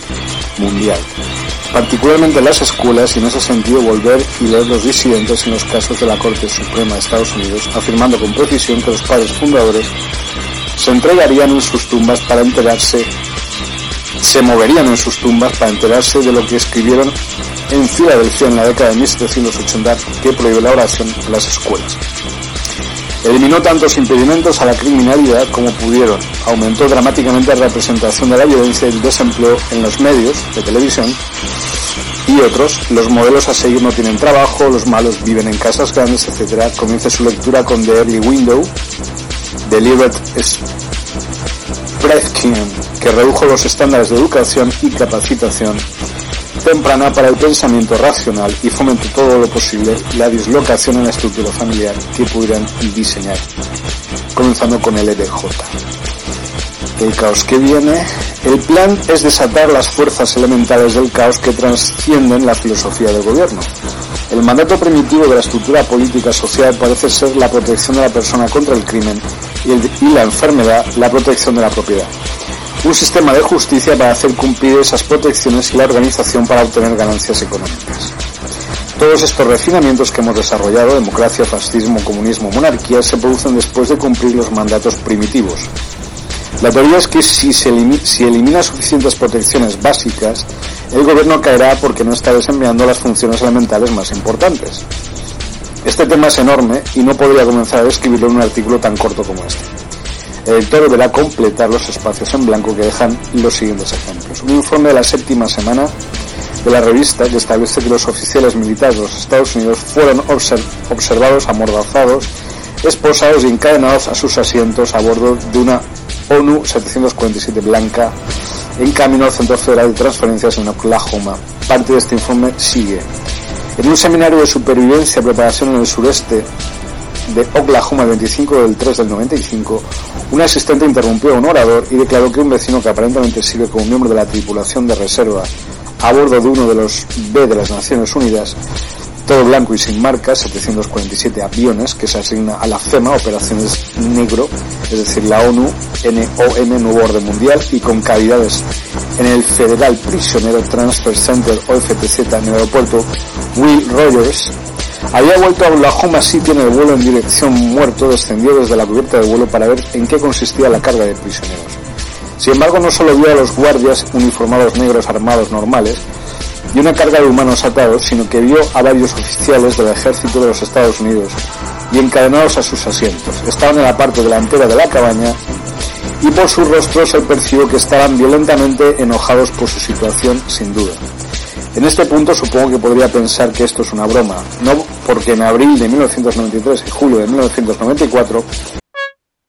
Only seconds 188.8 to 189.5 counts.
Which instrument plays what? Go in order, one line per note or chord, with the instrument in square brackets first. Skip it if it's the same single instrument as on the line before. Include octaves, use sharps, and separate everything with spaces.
[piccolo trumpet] C#5